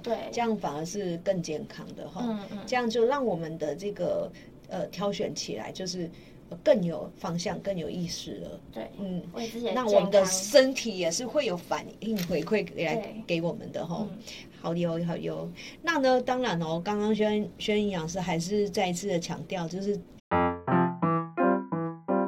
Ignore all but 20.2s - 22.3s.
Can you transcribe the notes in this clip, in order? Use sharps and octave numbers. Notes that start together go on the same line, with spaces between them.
F2
C3 F3
E3
G3 C4 F4
E3
G3 C4 F4